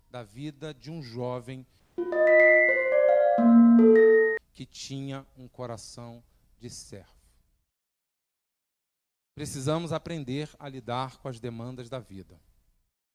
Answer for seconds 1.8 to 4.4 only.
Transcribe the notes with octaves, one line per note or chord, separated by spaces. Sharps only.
F4
D#5
B6
C7
C5
D5
F5
A#3
A4
A#6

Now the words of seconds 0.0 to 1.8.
da vida de um jovem